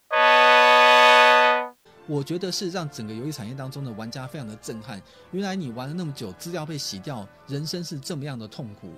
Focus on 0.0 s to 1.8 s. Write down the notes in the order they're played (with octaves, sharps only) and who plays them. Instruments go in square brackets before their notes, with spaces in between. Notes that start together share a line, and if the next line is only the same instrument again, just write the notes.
[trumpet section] B3 B4 C#5 D#5 A5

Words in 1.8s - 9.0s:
我觉得是让整个游戏产业当中的玩家非常的震撼。原来你玩了那么久，资料被洗掉，人生是这么样的痛苦。